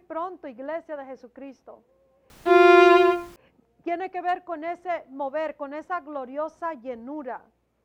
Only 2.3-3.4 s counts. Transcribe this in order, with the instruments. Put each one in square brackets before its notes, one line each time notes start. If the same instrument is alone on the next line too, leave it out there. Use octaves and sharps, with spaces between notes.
[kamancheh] F4 [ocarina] F#4